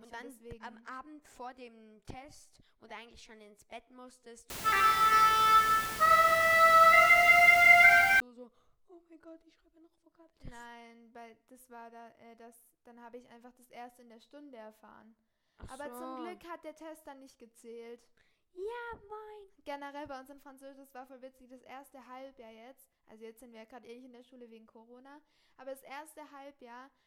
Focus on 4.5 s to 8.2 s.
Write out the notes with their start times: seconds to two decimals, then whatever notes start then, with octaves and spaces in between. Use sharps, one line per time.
4.65 A4
4.73 G4
4.81 A4
5.10 A4
6.01 E5
6.92 F5
7.83 G5